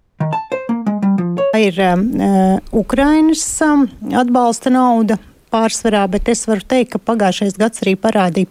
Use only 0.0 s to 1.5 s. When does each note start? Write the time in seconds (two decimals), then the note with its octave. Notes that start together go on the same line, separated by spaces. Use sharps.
0.20 D#3
0.33 A5
0.52 C5
0.69 A#3
0.86 G#3
1.02 G3
1.18 F3
1.38 C#5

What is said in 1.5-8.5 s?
ir uh, Ukrainas um, atbalsta nauda pārsvarā, bet es varu teikt, ka pagājušais gads arī parādīja